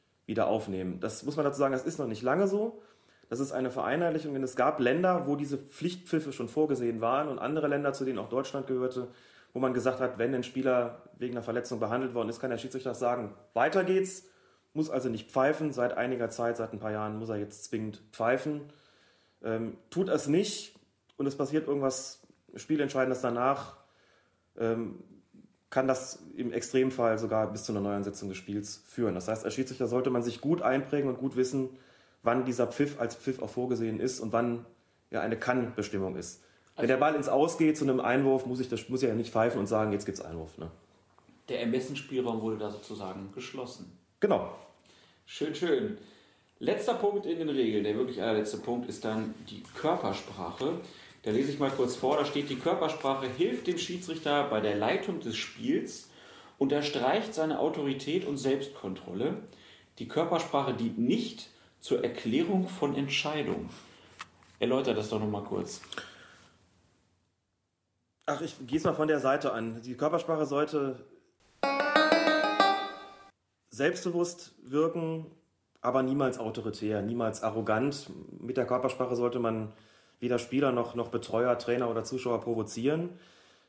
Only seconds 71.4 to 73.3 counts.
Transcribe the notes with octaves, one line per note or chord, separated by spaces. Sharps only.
C#4
D4
D#4
E4
D#4
G#4
G4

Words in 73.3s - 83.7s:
selbstbewusst wirken, aber niemals autoritär, niemals arrogant. Mit der Körpersprache sollte man weder Spieler noch, noch Betreuer, Trainer oder Zuschauer provozieren.